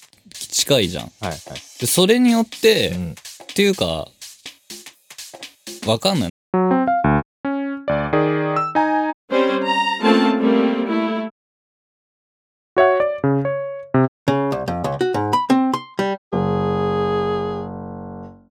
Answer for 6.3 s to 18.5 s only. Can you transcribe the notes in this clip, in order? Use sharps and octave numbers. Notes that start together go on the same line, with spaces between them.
F#3
C4
F5
D2
C#4
D2 D5
D#3 G#4 D5
E6
D#4 G#5 A#5
G3 C4 C#4 C5
A#5
A3 A#3 C4 C#4 F4 A5
G3 A3 A#3 C4
A3 E4
F#4 C#5 E5 F#5
D5
C#3
C#5
C3
C#3
C2
F2
C#2
F#4
G#2
B5
C4
C6
G3
F#1 G#4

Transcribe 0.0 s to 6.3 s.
近いじゃん。はいはい。で、それによって、うん。っていうか、わかんない。